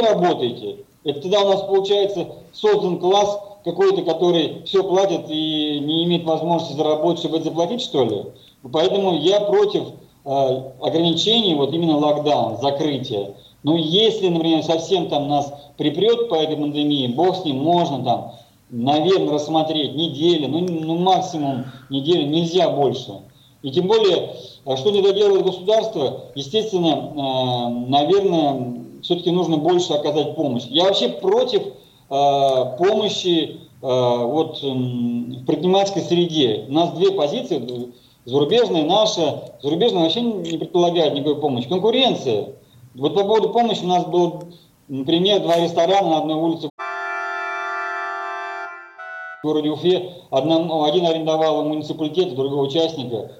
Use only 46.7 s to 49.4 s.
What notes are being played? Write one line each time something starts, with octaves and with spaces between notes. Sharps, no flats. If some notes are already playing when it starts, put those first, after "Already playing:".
F4 G4 E5 A5 D6
E5 F#5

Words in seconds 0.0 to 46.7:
работайте. Это тогда у нас получается создан класс какой-то, который все платит и не имеет возможности заработать, чтобы это заплатить, что ли? Поэтому я против э, ограничений, вот именно локдаун, закрытия. Но если, например, совсем там нас припрет по этой пандемии, бог с ним, можно там, наверное, рассмотреть недели, ну, ну максимум неделю, нельзя больше. И тем более, а что не доделает государство, естественно, э, наверное, все-таки нужно больше оказать помощь. Я вообще против Э, помощи э, вот, в предпринимательской среде. У нас две позиции. Зарубежная наша, зарубежная вообще не предполагает никакой помощи. Конкуренция. Вот по поводу помощи у нас был Например, два ресторана на одной улице в